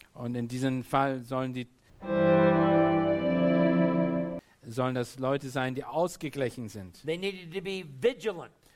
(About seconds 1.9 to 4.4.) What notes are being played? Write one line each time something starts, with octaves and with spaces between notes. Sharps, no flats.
G2 E3 G3 C5
D5
D3 F3 C4 E4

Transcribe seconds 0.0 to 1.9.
Und in diesem Fall sollen, die,